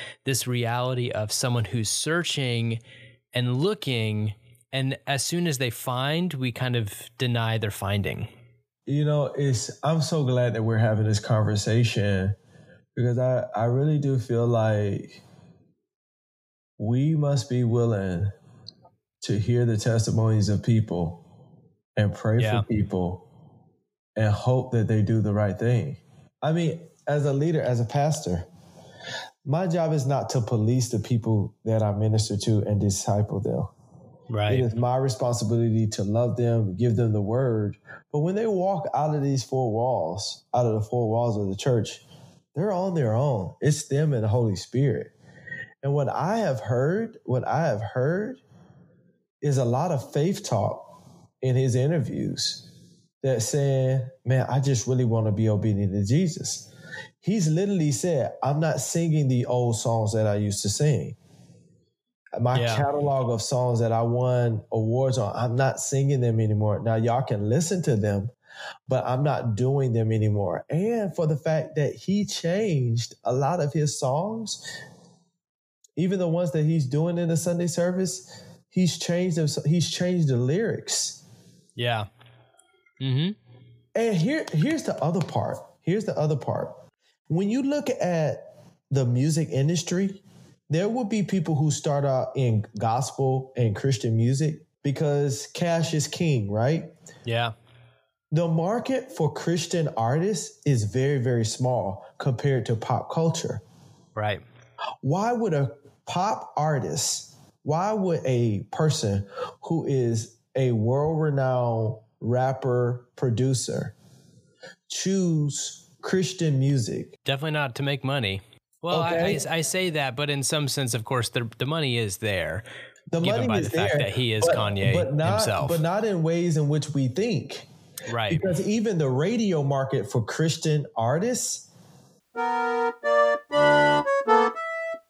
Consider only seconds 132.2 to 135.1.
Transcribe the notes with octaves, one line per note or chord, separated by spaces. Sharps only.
B3 A#4
A#3 D5
D2 D4 B5
C#5
A#3 B3 A4
E5